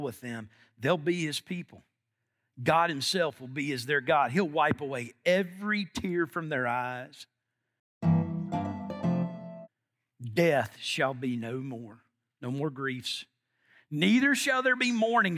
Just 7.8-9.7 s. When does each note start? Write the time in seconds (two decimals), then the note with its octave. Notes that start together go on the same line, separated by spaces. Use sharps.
8.02 G2 E3 A#3 E5
8.52 G2 F3 A#3 D4 F5
8.65 E5
8.90 D5
9.03 C3 F3 A3 D4 E5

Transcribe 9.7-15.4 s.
Death shall be no more. No more griefs Neither shall there be mourning,